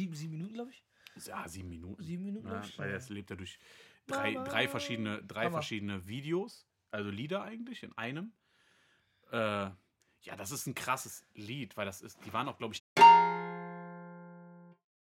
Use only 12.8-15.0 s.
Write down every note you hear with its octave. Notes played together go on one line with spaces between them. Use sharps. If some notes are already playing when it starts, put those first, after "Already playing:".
F3 G#4 A#5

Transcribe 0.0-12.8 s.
Sieben, sieben Minuten, glaube ich. Ja, sieben Minuten. Sieben Minuten, Ja, weil das lebt ja durch drei, Mama. drei, verschiedene, drei verschiedene Videos, also Lieder eigentlich in einem. Äh, ja, das ist ein krasses Lied, weil das ist, die waren auch, glaube ich,